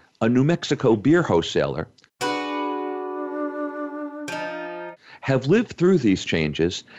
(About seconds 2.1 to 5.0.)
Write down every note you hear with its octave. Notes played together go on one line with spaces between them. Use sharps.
D4 F#4 G#4 B4
F3 D#4